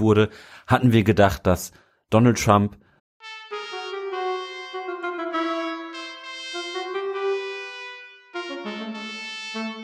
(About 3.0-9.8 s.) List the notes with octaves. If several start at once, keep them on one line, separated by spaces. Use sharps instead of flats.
A4
G#4 A#4
F#4
G4
F#4 C5
F#4
F4
F4
E4
E4 C#5
C5
C5
F4
F#4
G4
G4 B4
F4 A#4
C#4
G#3 A4
A3
A4
A3